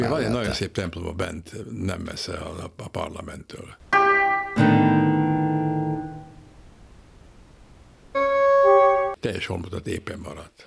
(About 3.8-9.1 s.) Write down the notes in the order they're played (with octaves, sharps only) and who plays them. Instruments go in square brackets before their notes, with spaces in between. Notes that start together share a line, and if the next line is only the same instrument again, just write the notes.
[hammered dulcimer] G4
[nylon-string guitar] A2 D3 D#3 B3
[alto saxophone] C#5
[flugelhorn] G4